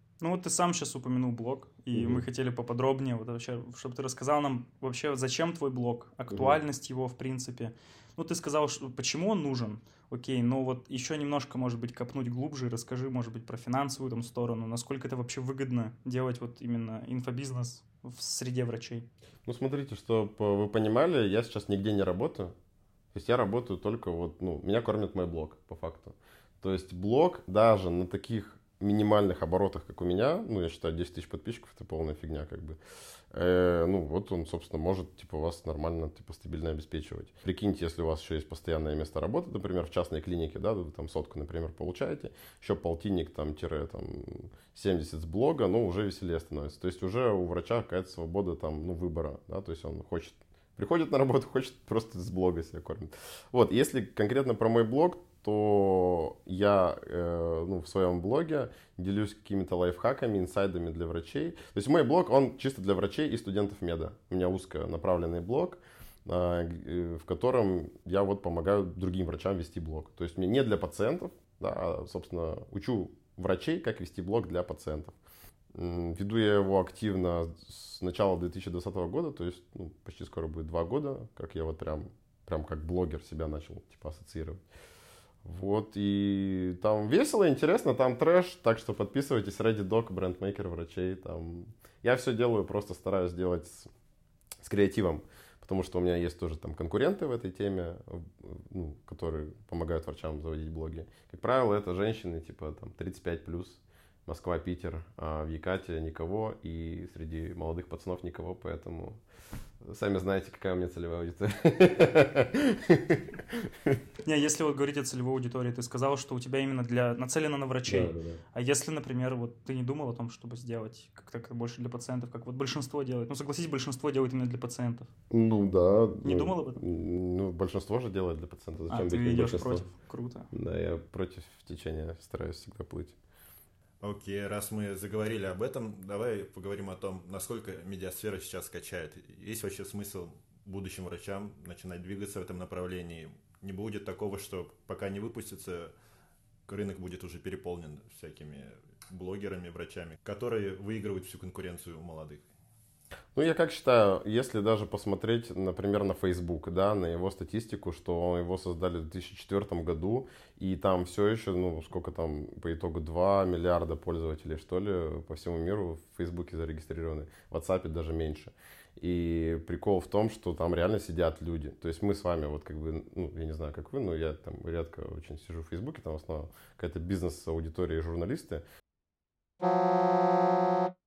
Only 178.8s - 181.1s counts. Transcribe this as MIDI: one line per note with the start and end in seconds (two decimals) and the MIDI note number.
179.62 180.86 53
179.62 180.86 54